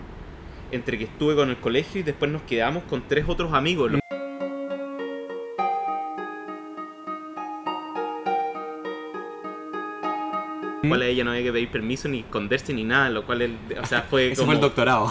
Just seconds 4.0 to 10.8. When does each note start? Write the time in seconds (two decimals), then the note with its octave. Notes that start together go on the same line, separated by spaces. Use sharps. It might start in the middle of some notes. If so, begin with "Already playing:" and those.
Already playing: F5
4.11 C#4
4.40 C#4
4.70 C#4
4.99 A#4
5.29 A#4
5.58 G#4 G5
5.88 D#4
6.18 G#4
6.48 D#4
6.77 D#4
7.07 D#4
7.36 D#4 G#5
7.66 D#4 A#5
7.95 A#4 G#5
8.26 A#4 G5
8.55 D#4
8.85 A#4
9.14 G#4
9.44 D#4
9.73 G#4
10.03 D#4 G#5
10.33 D#4
10.62 G#4